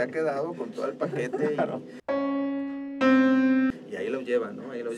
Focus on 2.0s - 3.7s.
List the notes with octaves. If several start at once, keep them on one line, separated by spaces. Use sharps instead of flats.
C#4
C4